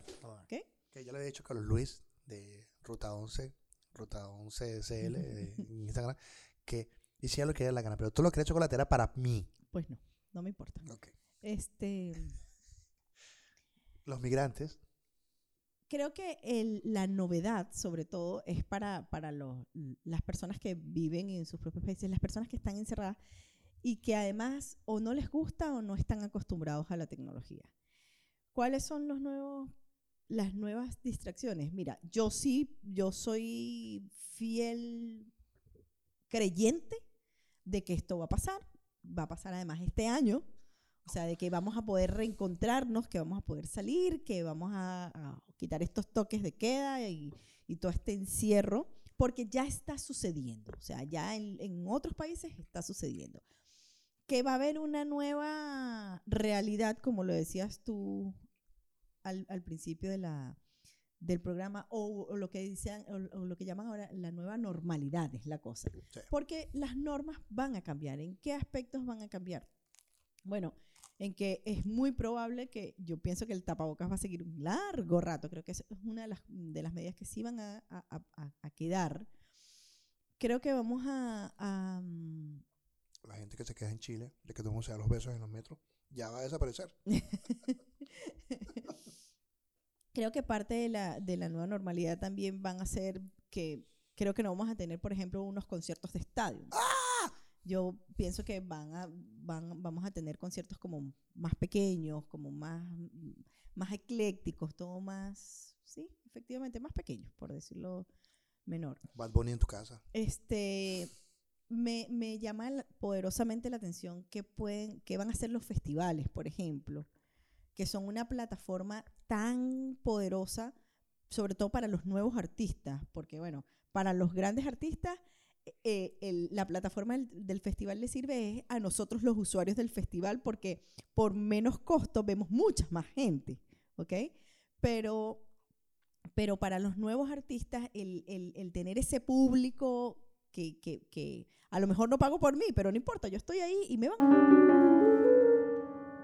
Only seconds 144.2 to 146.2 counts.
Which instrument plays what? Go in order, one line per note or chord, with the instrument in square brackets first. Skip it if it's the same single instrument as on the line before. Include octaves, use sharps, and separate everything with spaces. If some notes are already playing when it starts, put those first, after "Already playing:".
Already playing: [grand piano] C#4 D4
[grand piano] D4 [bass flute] G4
[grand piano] D4 [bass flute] F#4
[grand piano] C#4 [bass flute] F4
[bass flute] F4
E4
G#4
A4
B4
A#4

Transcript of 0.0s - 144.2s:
bien. no, ¿ok? Que ya le he dicho a Carlos Luis de Ruta 11, Ruta 11 CL de Instagram, que hiciera lo que diera la gana. Pero todo lo que he hecho chocolate era para mí. Pues no, no me importa. Ok. Este, Los migrantes. creo que la novedad, sobre todo, es para, para los- las personas que viven en sus propios países, las personas que están encerradas y que además o no les gusta o no están acostumbrados a la tecnología. ¿Cuáles son los nuevos, las nuevas distracciones? Mira, yo sí, yo soy fiel creyente de que esto va a pasar, va a pasar además este año, o sea, de que vamos a poder reencontrarnos, que vamos a poder salir, que vamos a, a quitar estos toques de queda y, y todo este encierro, porque ya está sucediendo, o sea, ya en, en otros países está sucediendo. que va a haber una nueva realidad, como lo decías tú al, al principio de la, del programa, o, o lo que dicen, o, o lo que llaman ahora la nueva normalidad, es la cosa. Sí. Porque las normas van a cambiar. ¿En qué aspectos van a cambiar? Bueno, en que es muy probable que yo pienso que el tapabocas va a seguir un largo rato. Creo que es una de las, de las medidas que sí van a, a- a- a quedar. Creo que vamos a, mm, La gente que se queda en Chile, de que todo el mundo se da los besos en los metros, ya va a desaparecer. creo que parte de la, de la nueva normalidad también van a ser que creo que no vamos a tener, por ejemplo, unos conciertos de estadio. Yo pienso que van a, van, vamos a tener conciertos como más pequeños, como más, más eclécticos, todo más, sí, efectivamente, más pequeños, por decirlo menor. Bad Bunny en tu casa. Este, me, me llama la- poderosamente la atención que, pueden, que van a ser los festivales, por ejemplo, que son una plataforma tan poderosa, sobre todo para los nuevos artistas, porque bueno, para los grandes artistas, eh, el- la plataforma del, del festival le sirve es a nosotros los usuarios del festival, porque por menos costo vemos mucha más gente, ¿ok? Pero pero para los nuevos artistas, el, el- el tener ese público que, que- que a lo mejor no pago por mí, pero no importa, yo estoy ahí y me van